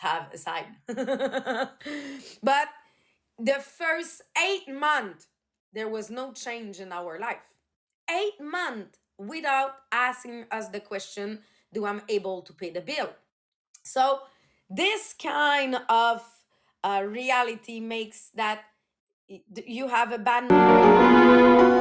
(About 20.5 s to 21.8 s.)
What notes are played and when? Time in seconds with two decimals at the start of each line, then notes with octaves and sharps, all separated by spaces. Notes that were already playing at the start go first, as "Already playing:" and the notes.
Already playing: F#3 A#3 D4 F#4
20.68 A#4
20.83 G#4
20.98 B3 F4 B4
21.59 F#4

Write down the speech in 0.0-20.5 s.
have aside. But the first eight months there was no change in our life. Eight months without asking us the question do i'm able to pay the bill? So this kind of uh, reality makes that you have a bad